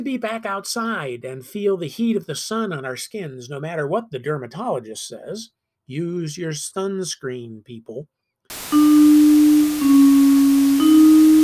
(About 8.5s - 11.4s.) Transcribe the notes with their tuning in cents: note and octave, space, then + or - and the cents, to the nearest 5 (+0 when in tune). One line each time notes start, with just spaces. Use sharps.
D4 +35
C#4 -5
D#4 +5